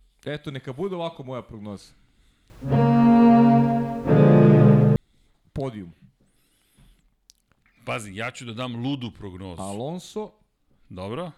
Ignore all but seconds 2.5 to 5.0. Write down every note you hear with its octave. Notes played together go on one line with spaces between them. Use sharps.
C#3 A#3
B2 D3 F3 G#3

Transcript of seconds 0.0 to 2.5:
Eto, neka bude ovako moja prognoza.